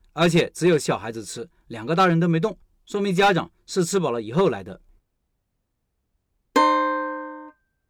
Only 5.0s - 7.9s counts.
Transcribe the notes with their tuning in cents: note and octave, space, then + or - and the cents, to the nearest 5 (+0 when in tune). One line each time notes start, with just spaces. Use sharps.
D#4 -35 C5 +0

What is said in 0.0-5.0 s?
而且只有小孩子吃，两个大人都没动，说明家长是吃饱了以后来的。